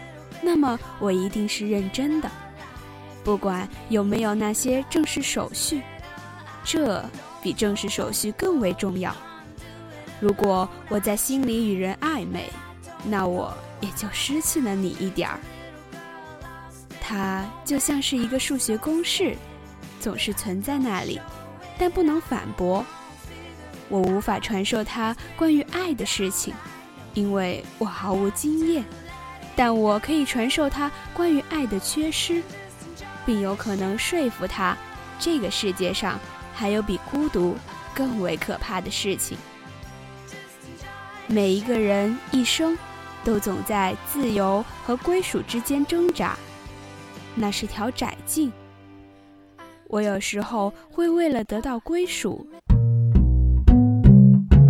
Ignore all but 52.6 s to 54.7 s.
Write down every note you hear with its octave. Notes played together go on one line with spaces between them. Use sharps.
A#2
B1
A2 B3
C3 G3
C#3 E3